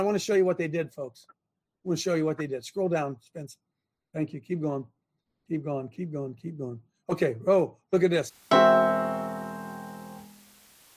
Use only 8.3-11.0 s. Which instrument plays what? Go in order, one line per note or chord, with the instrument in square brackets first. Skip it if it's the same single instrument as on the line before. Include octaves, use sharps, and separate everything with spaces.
[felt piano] E1 C4 F#4 [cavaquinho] E5